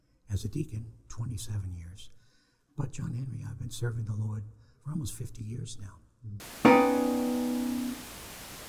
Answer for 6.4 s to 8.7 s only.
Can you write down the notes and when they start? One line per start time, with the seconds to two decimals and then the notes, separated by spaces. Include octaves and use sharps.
6.65 B3 C#4 D#4 B4 D5 G5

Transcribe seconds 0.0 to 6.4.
as a deacon 27 years. But John Henry, I've been serving the Lord for almost 50 years now.